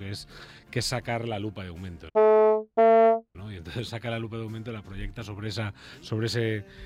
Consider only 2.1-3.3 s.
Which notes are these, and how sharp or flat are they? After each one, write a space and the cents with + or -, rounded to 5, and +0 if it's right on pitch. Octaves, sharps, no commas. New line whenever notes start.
A3 -30
A3 +45